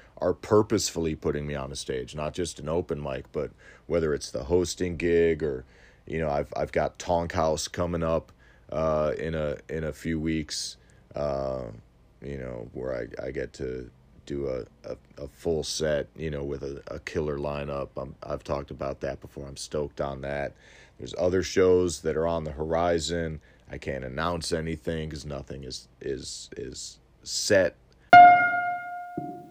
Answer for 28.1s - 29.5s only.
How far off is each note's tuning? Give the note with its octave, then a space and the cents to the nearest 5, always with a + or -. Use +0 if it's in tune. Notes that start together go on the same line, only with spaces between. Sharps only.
F5 +25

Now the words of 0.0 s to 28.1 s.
are purposefully putting me on a stage, not just an open mic, but whether it's the hosting gig or you know I've I've got Tonk House coming up uh, in a in a few weeks. Uh, you know where I I get to do a, a, a, full set, you know, with a, a killer lineup. I'm, I've talked about that before. I'm stoked on that. There's other shows that are on the horizon. I can't announce anything because nothing is is is set